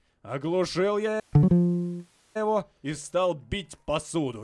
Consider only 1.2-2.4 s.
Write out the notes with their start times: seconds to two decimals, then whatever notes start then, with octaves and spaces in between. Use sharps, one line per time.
1.35 D3
1.43 F#3
1.51 F3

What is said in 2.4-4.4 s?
его и стал бить посуду